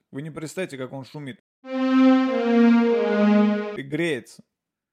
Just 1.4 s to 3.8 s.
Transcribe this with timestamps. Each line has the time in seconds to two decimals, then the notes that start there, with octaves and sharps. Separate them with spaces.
1.63 C4
2.24 A#3
2.87 G#3